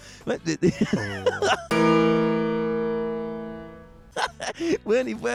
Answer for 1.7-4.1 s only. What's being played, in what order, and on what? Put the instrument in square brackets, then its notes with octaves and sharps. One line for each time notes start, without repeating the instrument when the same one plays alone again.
[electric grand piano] E3 [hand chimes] A3 D7 [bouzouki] A#4